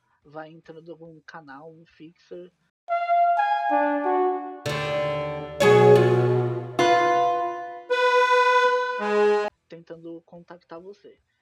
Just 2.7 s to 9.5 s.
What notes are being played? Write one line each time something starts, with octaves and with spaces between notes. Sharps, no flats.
F5
G#5
D4
F#4
D#2 D3
B2 F#3 G#4 C#5
F4
F4 B4
B4
G#3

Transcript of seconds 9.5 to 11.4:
tentando contactar você.